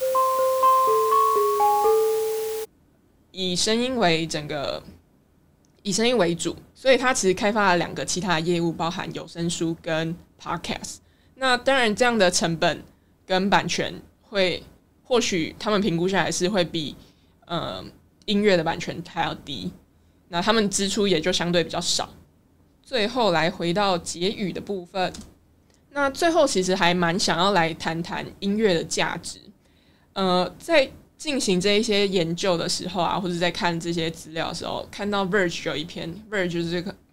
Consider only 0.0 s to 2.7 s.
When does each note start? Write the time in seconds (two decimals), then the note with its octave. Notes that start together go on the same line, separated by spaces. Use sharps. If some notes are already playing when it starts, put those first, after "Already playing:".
Already playing: C5
0.15 C6
0.39 C5
0.63 C6
0.87 A4
1.12 C#6
1.36 G#4
1.60 G#5
1.84 A4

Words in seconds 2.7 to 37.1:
以声音为整个 以声音为主，所以他其实开发了两个其他的业务，包含有声书跟 Podcast。那当然，这样的成本跟版权会或许他们评估下来是会比呃音乐的版权还要低，那他们支出也就相对比较少。最后来回到结语的部分。那最后其实还蛮想要来谈谈音乐的价值。呃，在进行这一些研究的时候啊，或者在看这些资料的时候，看到 Verge 有一篇，Verge 就是这个